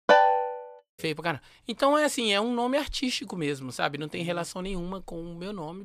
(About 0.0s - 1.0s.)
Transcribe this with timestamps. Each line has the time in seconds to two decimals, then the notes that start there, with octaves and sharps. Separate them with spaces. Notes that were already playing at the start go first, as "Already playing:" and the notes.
0.09 B4 D5 G5 A5